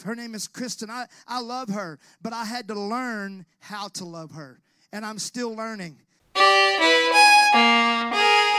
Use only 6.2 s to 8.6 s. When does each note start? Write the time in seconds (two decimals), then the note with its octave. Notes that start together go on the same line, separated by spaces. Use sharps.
6.36 G4 D5
6.80 E4 B4
7.13 G#5
7.53 A#3
8.13 G#4 A#4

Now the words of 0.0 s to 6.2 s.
Her name is Kristen. I, I love her, but I had to learn how to love her. And I'm still learning.